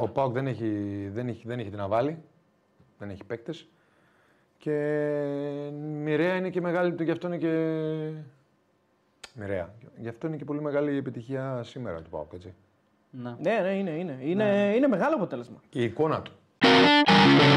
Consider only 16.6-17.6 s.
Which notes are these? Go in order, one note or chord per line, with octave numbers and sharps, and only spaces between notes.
C4 F#4 A#4 F5
D4
E2 D3 G3 A#4 G#5
C#3 C#4 F4
C#3 F#3 C#4 D4 A4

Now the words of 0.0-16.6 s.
ο Πάουκ δεν έχει, δεν, έχει, δεν έχει τι να βάλει. Δεν έχει παίκτες. Και μοιραία είναι και μεγάλη του, γι' αυτό είναι και. Μοιραία. Γι' αυτό είναι και πολύ μεγάλη η επιτυχία σήμερα του Πάουκ. Έτσι. Ναι. Ναι, ναι, είναι, είναι. Είναι, είναι μεγάλο αποτέλεσμα. Και η εικόνα του.